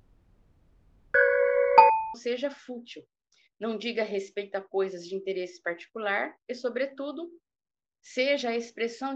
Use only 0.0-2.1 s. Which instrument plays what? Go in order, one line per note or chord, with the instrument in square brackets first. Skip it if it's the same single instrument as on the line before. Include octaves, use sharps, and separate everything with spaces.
[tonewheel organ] B4 C#5
[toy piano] A5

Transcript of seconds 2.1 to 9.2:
seja fútil, não diga respeito a coisas de interesse particular e, sobretudo, seja a expressão